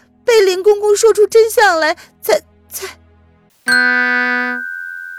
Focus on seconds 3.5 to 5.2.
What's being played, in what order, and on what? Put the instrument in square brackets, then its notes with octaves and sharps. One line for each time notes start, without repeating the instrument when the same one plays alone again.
[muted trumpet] B3 [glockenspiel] F#6 G6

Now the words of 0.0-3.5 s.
被林公公说出真相来，才才。